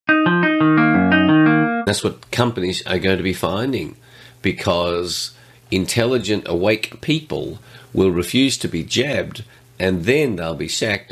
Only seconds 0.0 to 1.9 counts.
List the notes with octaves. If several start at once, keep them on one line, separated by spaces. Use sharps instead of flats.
D#4
F3
D#4
D#3
A#3
F#2
D#4
D#3
A#3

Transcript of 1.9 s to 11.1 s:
that's what companies are going to be finding because intelligent, awake people will refuse to be jabbed and then they'll be sacked,